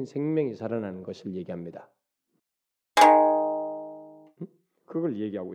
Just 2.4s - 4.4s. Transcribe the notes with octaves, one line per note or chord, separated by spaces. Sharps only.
D#3 G#3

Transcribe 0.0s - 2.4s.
생명이 살아나는 것을 얘기합니다.